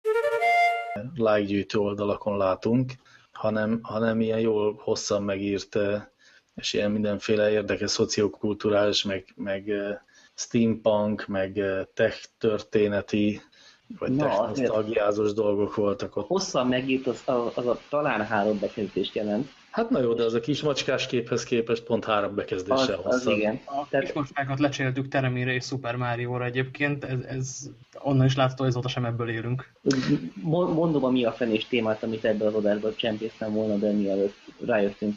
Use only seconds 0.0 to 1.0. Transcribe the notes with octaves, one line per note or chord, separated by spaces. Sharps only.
A4
A#4
D5
A#4
F5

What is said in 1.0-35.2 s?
like-gyűjtő oldalakon látunk, hanem, hanem ilyen jól hosszan megírt és ilyen mindenféle érdekes szociokulturális, meg, meg steampunk, meg tech történeti vagy no, technosztalgiázós dolgok voltak ott. Hosszan megírt, az, az, az a talán három bekezdést jelent. Hát na jó, de az a kis macskás képhez képest pont három bekezdéssel az, az igen. A Tehát... kis macskákat lecseréltük Teremére és Super Mario-ra egyébként, ez, ez onnan is látható, hogy azóta sem ebből élünk. Mondom a mi a fenés témát, amit ebből az adásban csempésztem volna, de mielőtt rájöttünk,